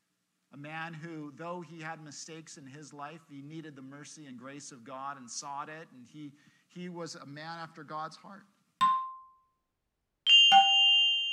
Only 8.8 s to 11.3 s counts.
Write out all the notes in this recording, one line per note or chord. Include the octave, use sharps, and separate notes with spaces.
C6
F7 G7
G5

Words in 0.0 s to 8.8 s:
a man who, though he had mistakes in his life, he needed the mercy and grace of God and sought it, and he, he was a man after God's heart.